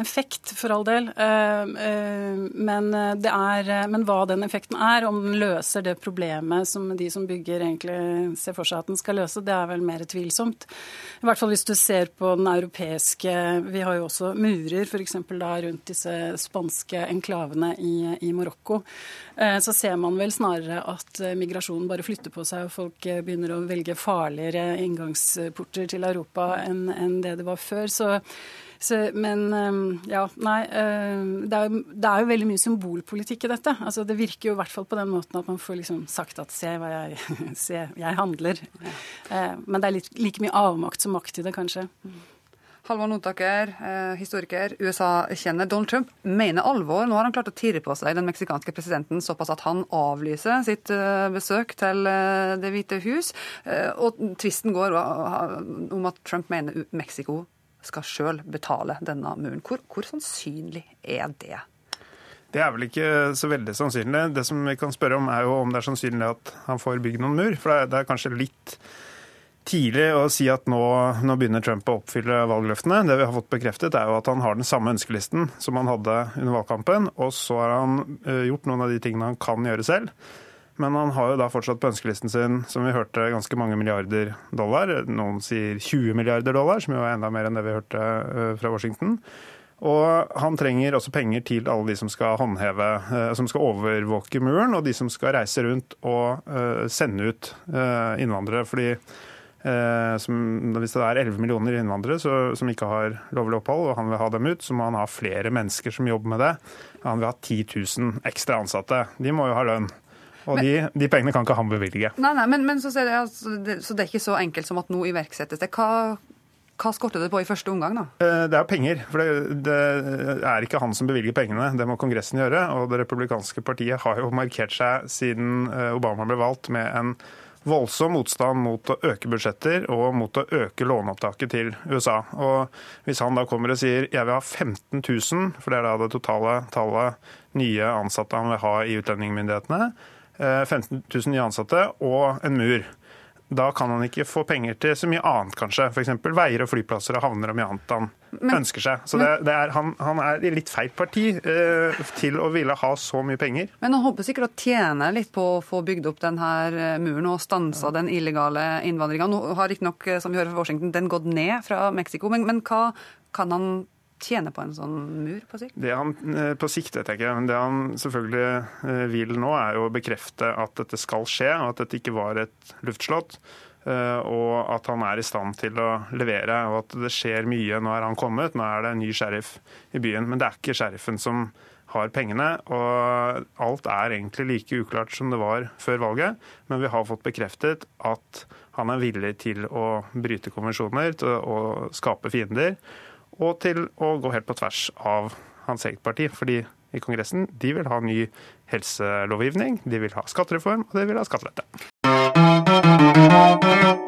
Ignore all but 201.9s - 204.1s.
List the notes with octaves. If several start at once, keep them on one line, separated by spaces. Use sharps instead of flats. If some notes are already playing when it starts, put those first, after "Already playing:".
C3
E3
F#3
E3
D3
D#3
F3
F#3
G3
F#3